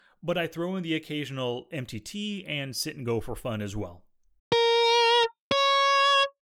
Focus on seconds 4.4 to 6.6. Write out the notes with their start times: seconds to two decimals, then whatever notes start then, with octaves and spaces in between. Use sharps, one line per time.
4.52 A#4
5.52 C#5